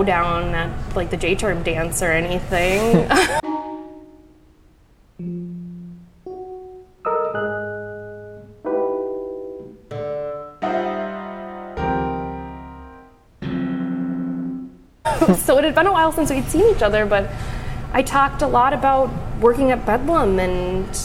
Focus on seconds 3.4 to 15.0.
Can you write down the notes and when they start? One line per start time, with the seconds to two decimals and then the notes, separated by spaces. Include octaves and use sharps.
3.43 D4 D#4 F#4 D#5 G#5 A#5
5.19 F3
6.26 F#4
7.05 A4 A#4 D#5 D#6 E6
7.34 G#2 G#4 D#5 F#6
8.65 D#4 E4 F#4 G4 B4
9.91 D3
10.62 G3 D#4 F4 C5 E5 F#5
11.77 C#2 D#3 F3 C4 G4 A#4
13.42 D3 F3 F#3 C4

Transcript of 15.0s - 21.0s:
so it had been a while since we'd seen each other but i talked a lot about working at bedlam and